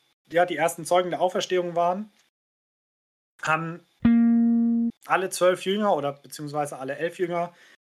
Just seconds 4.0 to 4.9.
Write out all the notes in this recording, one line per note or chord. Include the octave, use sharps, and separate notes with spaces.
A#3